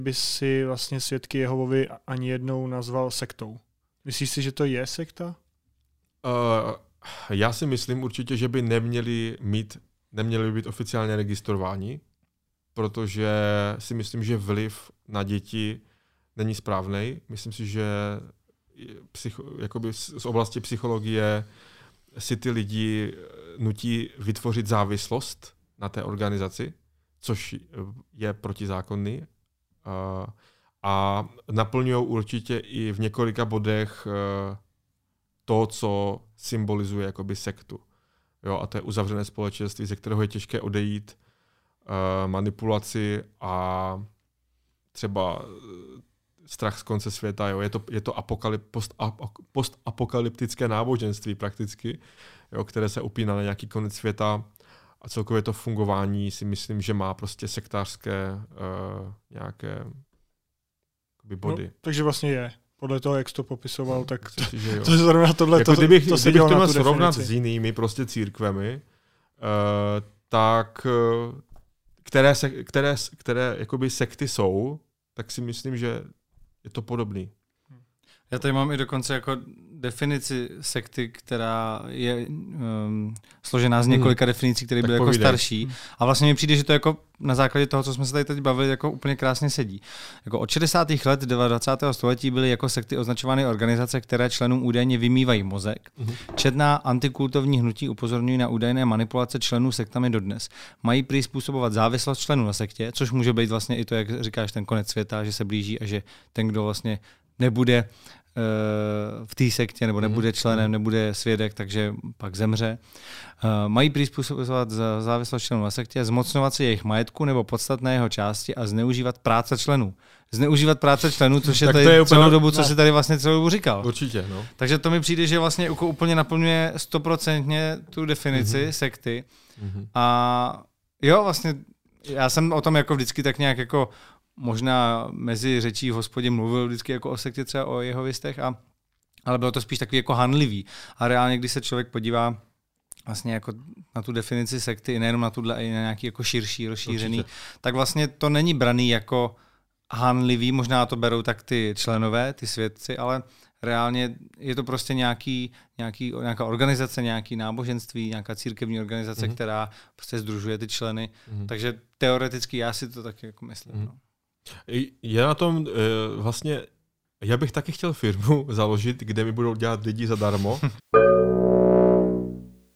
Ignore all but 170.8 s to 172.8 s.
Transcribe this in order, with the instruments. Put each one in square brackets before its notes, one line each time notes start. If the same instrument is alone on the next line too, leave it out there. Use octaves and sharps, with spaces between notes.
[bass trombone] B1 [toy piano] A4 C#5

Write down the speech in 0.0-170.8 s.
bys si vlastně svědky Jehovovi ani jednou nazval sektou. Myslíš si, že to je sekta? Uh, já si myslím určitě, že by neměli mít, neměli by být oficiálně registrováni, protože si myslím, že vliv na děti není správný. Myslím si, že psycho, jakoby z oblasti psychologie si ty lidi eh, nutí vytvořit závislost na té organizaci, což je protizákonný. Uh, a naplňují určitě i v několika bodech uh, to, co symbolizuje jakoby sektu. Jo, a to je uzavřené společenství, ze kterého je těžké odejít, manipulaci a třeba eh, strach z konce světa. Jo. Je to, je to apokalyp, post, ap, postapokalyptické náboženství prakticky, jo, které se upíná na nějaký konec světa a celkově to fungování si myslím, že má prostě sektářské uh, nějaké jakoby body. No, takže vlastně je. Podle toho, jak jsi to popisoval, tak Myslím si, že jo. to zrovna tohle. jako to, kdybych, to se kdybych to měl srovnat s jinými prostě církvemi, uh, tak uh, které, se, které, které jakoby sekty jsou, tak si myslím, že je to podobný. Já tady mám i dokonce jako definici sekty, která je um, složená z několika definicí, které byly jako povídej. starší. A vlastně mi přijde, že to jako na základě toho, co jsme se tady teď bavili, jako úplně krásně sedí. Jako od 60. let 20. století byly jako sekty označovány organizace, které členům údajně vymývají mozek. Mhm. Četná antikultovní hnutí upozorňují na údajné manipulace členů sektami dodnes. Mají prý způsobovat závislost členů na sektě, což může být vlastně i to, jak říkáš, ten konec světa, že se blíží a že ten, kdo vlastně nebude v té sektě nebo nebude členem, nebude svědek, takže pak zemře. Eh, Mají prý způsobovat za- závislost členů na sektě, zmocňovat si jejich majetku nebo podstatné jeho části a zneužívat práce členů. Zneužívat práce členů, což je Tak to tady je úplně- celou dobu, co si tady vlastně celou dobu říkal. Určitě, no. Takže to mi přijde, že vlastně úplně naplňuje stoprocentně tu definici mm-hmm. sekty. Mhm. A jo, vlastně já jsem o tom jako vždycky tak nějak jako možná mezi řečí v hospodě mluvil vždycky jako o sektě třeba o jeho vistech, a, ale bylo to spíš takový jako hanlivý. A reálně, když se člověk podívá vlastně jako na tu definici sekty, nejenom na tuhle, ale i na nějaký jako širší, rozšířený, Určitě. tak vlastně to není braný jako hanlivý, možná to berou tak ty členové, ty svědci, ale reálně je to prostě nějaký, nějaký, nějaká organizace, nějaký náboženství, nějaká církevní organizace, Mhm. mm-hmm. která prostě združuje ty členy. Mhm. Mm-hmm. Takže teoreticky já si to taky jako myslím. Mhm. Mm-hmm. No. Je na tom uh, vlastně, já bych taky chtěl firmu založit, kde mi budou dělat lidi zadarmo